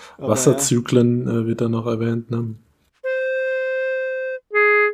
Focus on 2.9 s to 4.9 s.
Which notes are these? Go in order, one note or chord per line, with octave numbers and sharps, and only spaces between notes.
C5
G#4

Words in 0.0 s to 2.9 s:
Wasserzyklen äh, wird dann noch erwähnt. Ne?